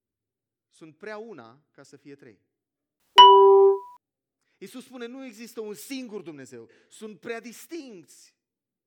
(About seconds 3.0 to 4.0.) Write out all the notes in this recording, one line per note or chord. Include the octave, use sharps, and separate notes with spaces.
G4 B5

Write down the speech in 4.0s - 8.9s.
Iisus spune nu există un singur Dumnezeu. Sunt prea distincți